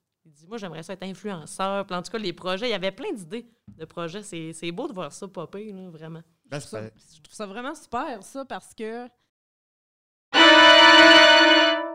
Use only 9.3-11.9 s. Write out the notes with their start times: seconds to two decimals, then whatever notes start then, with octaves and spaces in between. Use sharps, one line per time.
10.36 D#4 E4 D5 F#6 A6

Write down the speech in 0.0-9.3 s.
Il dit, moi, j'aimerais ça être influenceur. Puis en tout cas, les projets, il y avait plein d'idées de projets. C'est c'est beau de voir ça popper, là, vraiment. Ben, Je trouve, c'est- ça, je trouve ça vraiment super, ça, parce que